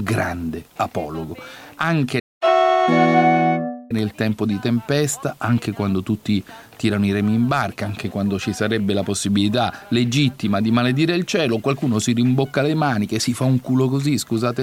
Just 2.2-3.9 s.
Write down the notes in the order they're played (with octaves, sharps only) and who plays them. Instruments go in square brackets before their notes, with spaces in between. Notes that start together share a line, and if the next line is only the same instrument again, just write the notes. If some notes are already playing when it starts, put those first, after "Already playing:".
[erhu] F#4 [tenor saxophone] E5
[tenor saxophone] E3 [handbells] B3 D5 [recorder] F#5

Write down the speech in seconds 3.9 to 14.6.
nel tempo di tempesta, anche quando tutti tirano i remi in barca, anche quando ci sarebbe la possibilità legittima di maledire il cielo, qualcuno si rimbocca le maniche, si fa un culo così, scusate